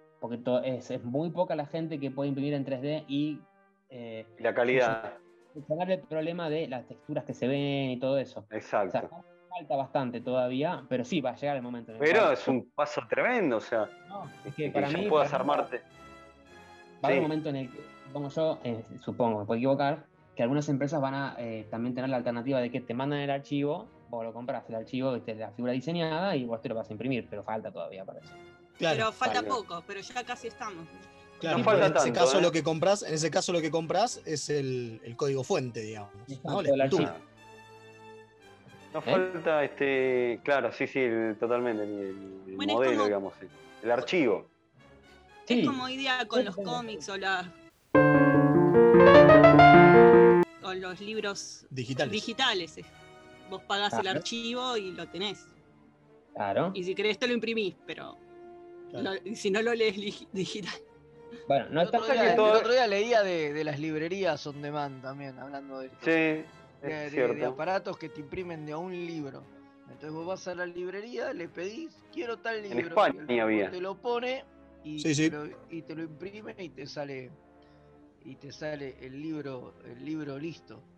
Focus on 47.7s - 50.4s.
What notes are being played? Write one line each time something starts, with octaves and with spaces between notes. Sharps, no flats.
D3 C5
C#4
D3
F3
A#3
F3
C5
C#5
D3 D5
D#5
D3
E5
D3
F5
F3
A#3
F3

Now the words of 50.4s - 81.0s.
o los libros Digitales. digitales. eh. Vos pagás el archivo y lo tenés. Claro. Y si querés te lo imprimís, pero Claro. lo- y si no lo lees digital. Bueno, no El está otro, día, el todo- otro día leía de, de las librerías on demand también, hablando de esto. Sí, de, es de- de aparatos que te imprimen de un libro. Entonces vos vas a la librería, le pedís, quiero tal libro. España el había. Te lo pone y, Sí, sí. Te lo, y te lo imprime y te sale y te sale el libro, el libro listo.